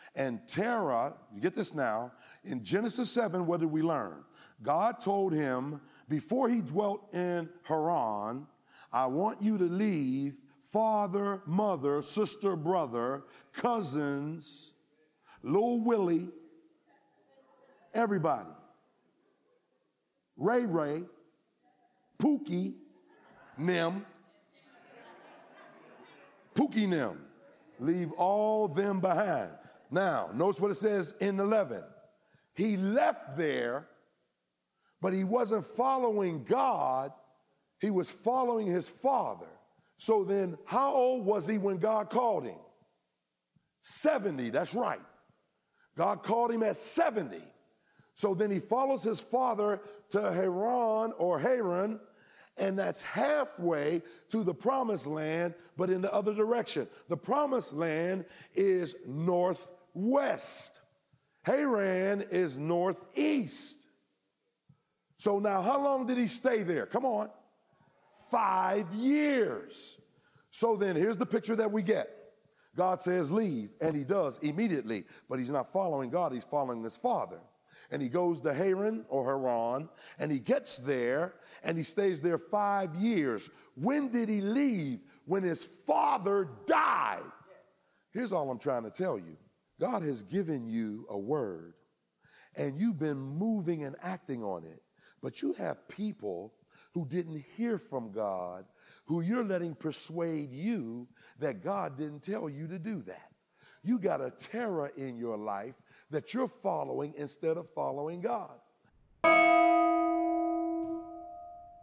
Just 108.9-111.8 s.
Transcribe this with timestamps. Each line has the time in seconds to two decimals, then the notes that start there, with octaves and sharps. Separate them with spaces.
109.24 E4 D#5 F5 C#7